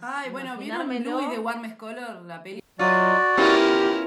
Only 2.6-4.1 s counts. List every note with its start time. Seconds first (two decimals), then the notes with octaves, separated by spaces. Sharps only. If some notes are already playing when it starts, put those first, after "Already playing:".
2.79 F#3 F4 F#4 D5 D#5
3.37 B3 C#4 E4 F4 G4 A#4